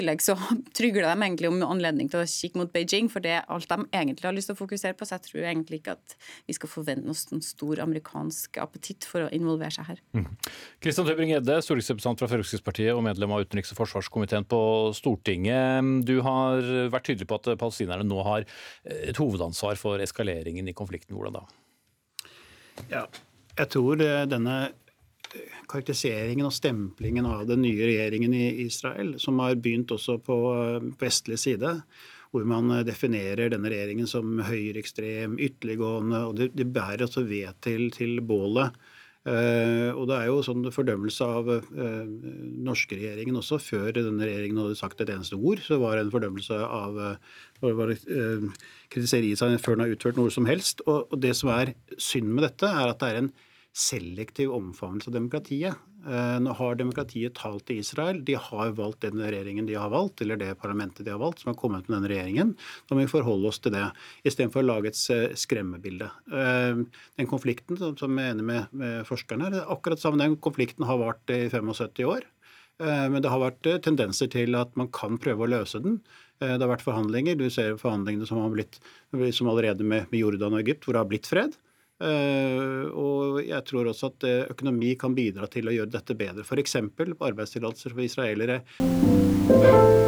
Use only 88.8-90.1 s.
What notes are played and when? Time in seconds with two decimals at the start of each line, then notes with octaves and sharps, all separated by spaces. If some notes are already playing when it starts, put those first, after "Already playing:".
Already playing: F3 C4
89.02 G2
89.49 A2 C5
89.64 C5
89.72 A4